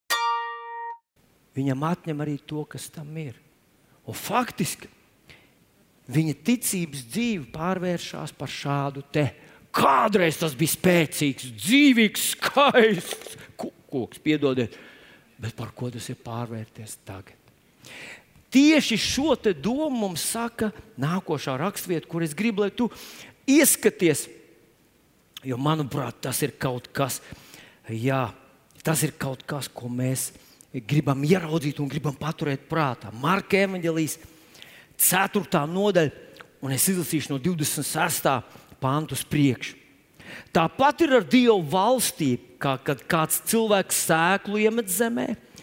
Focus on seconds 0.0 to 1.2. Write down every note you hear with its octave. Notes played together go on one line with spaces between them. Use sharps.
A#4 A#5 D6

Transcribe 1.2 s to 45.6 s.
viņam atņem arī to, kas tam ir. Un faktiski viņa ticības dzīve pārvēršas par šādu te. Kādreiz tas bija spēcīgs, dzīvīgs, skaists koks, piedodiet, bet par ko tas ir pārvērties tagad? Tieši šo domu mums saka nākošā raksturvieta, kur es gribu, lai tu ieskaties. Jo, manuprāt, tas ir kaut kas, jā, tas ir kaut kas, ko mēs gribam ieraudzīt un gribam paturēt prātā. Marka evanģelijas 4. nodaļa, un es izlasīšu no 26. pānta uz priekšu. Tāpat ir ar Dievu valstību, kā kad kāds cilvēks sēklu iemet zemē